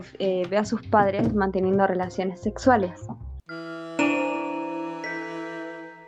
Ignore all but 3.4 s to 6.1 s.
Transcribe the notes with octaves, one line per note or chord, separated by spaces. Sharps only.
E3 F6
D4 E4 C5 G#5 A#5 D#7 E7
A4 G6 B6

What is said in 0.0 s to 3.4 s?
eh, ve a sus padres manteniendo relaciones sexuales.